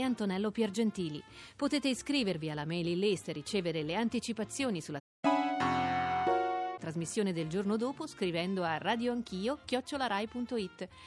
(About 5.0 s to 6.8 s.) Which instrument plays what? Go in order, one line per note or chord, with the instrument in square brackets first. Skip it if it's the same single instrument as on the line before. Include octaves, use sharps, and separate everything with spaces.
[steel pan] C#4 D4 D#6 [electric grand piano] E5 G#5 B5 [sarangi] F#5
[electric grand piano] F2 C3 C#6
[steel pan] F4 A#4 C#5 [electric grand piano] F#4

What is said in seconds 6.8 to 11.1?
trasmissione del giorno dopo scrivendo a radioanchio.it.